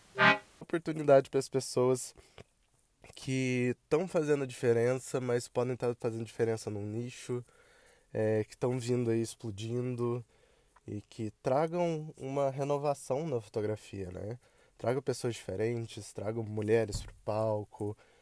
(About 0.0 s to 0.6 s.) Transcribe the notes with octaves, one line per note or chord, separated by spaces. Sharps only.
C3 F3 G#3 C#4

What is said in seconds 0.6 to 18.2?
oportunidade para as pessoas que estão fazendo diferença, mas podem estar fazendo diferença num nicho, é, que estão vindo aí explodindo e que tragam uma renovação na fotografia, né? Tragam pessoas diferentes, tragam mulheres pro palco,